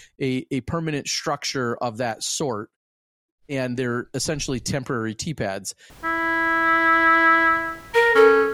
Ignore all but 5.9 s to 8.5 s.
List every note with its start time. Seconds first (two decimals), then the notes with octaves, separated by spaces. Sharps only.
6.04 E4
7.94 A#4 A#5
8.15 C#4 A4